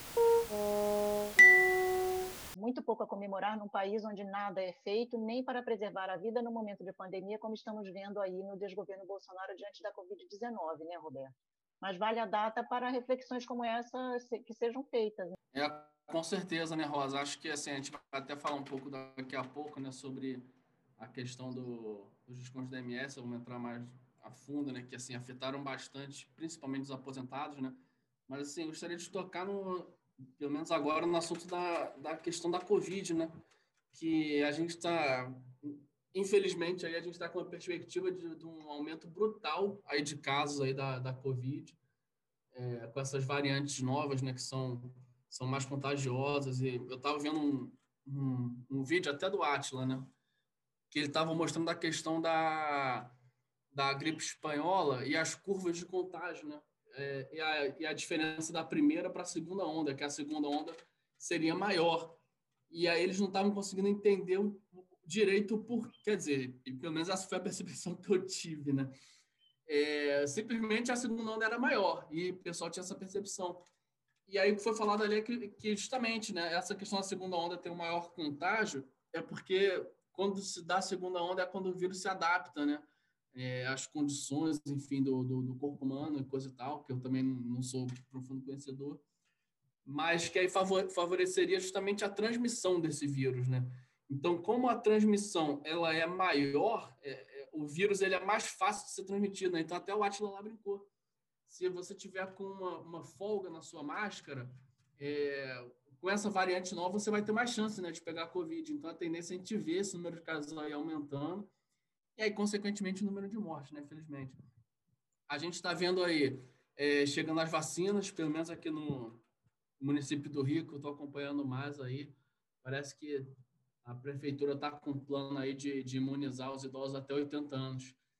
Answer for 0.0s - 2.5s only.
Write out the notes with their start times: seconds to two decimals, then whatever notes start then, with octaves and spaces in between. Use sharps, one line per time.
0.17 A#4
0.51 G#3
1.39 F#4 B6